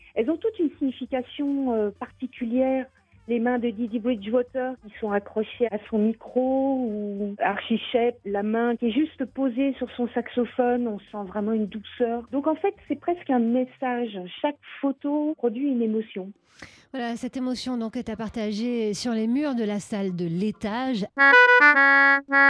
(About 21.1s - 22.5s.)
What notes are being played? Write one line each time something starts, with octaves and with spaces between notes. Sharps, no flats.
C#4
B4
B4
D4
C#4
C#4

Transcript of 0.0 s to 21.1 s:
Elles ont toute une signification euh, particulière. Les mains de Didi Bridgewater qui sont accrochées à son micro ou Archie Shepp, la main qui est juste posée sur son saxophone, on sent vraiment une douceur. Donc en fait, c'est presque un message. Chaque photo produit une émotion. Voilà, cette émotion donc est à partager sur les murs de la salle de l'étage